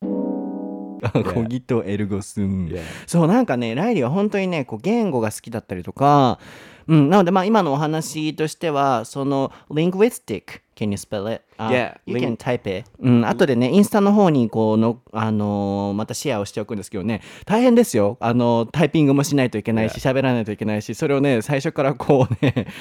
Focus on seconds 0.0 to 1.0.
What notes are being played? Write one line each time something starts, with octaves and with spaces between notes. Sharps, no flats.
G3 G#3 B3 C#4 D#4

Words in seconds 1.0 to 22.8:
コギトエルゴスム Yeah. そう、なんかね、ライリーは本当にね、こう言語が好きだったりとか、うん、なのでまあ今のお話としては、その、linguistic, can you spell it? あ Yeah, you can type it. うん、後でね、インスタの方にこうの、あのーまたシェアをしておくんですけどね、大変ですよ。あの、タイピングもしないといけないし、喋らないといけないし、それをね、最初からこうね、